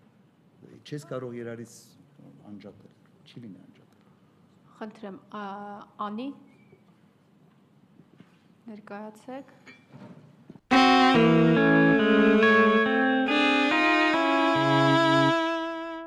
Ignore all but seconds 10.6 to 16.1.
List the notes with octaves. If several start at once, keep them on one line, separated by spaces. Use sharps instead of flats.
C4 F#4
E3 A#3
A3 C#4
G#3
C#5
C4
D4 G#4
D#4 F4
C#4 E4
C#3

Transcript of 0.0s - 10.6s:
Չես կարող երարից անջատել, չի լինի անջատել։ Խնդրեմ, Անի Ներկայացեք։